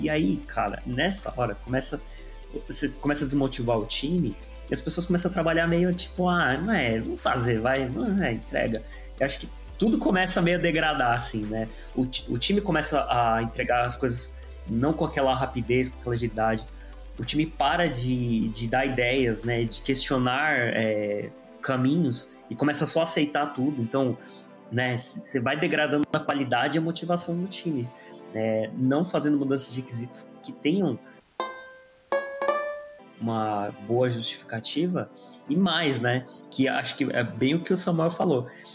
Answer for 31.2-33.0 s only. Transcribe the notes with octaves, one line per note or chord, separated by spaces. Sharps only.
C5
C#5
C#5
D5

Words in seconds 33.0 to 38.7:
uma boa justificativa e mais, né, que acho que é bem o que o Samuel falou.